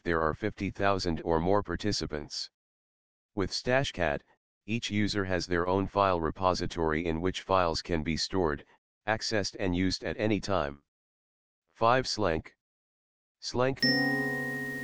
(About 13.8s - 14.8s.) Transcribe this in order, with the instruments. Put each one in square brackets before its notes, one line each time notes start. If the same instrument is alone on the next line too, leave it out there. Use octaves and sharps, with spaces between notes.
[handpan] C#3 B3 C4 [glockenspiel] A#6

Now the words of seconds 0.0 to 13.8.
there are 50,000 or more participants. With StashCat, each user has their own file repository in which files can be stored, accessed and used at any time. 5. Slank Slank